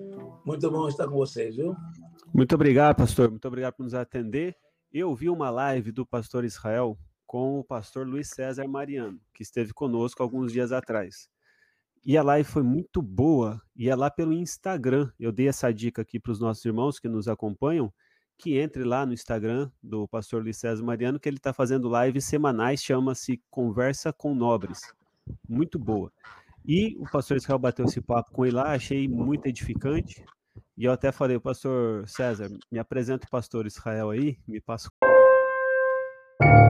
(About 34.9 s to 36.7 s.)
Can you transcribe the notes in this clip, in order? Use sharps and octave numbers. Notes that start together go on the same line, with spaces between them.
C5
D1 F5 C#7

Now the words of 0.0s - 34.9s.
Muito bom estar com vocês, viu? Muito obrigado, pastor. Muito obrigado por nos atender. Eu vi uma live do pastor Israel com o pastor Luiz César Mariano, que esteve conosco alguns dias atrás. E a live foi muito boa, e é lá pelo Instagram. Eu dei essa dica aqui para os nossos irmãos que nos acompanham que entre lá no Instagram do pastor Luiz César Mariano, que ele está fazendo lives semanais, chama-se Conversa com Nobres. Muito boa. E o pastor Israel bateu esse papo com ele lá, achei muito edificante. E eu até falei, pastor César, me apresenta o pastor Israel aí, me passa o